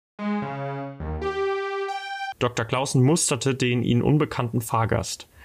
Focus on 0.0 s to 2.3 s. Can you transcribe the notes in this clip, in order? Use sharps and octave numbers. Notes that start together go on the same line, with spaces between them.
G#3
C#3
D#2
G4
G5